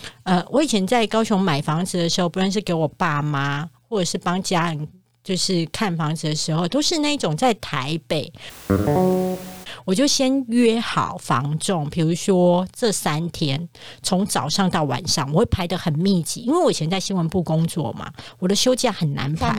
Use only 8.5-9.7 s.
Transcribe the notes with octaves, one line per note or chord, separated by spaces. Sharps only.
G2
G#2
D3
F#3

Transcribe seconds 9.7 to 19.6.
我就先约好房仲，比如说这三天从早上到晚上，我会排得很密集，因为我以前在新闻部工作嘛，我的休假很难排。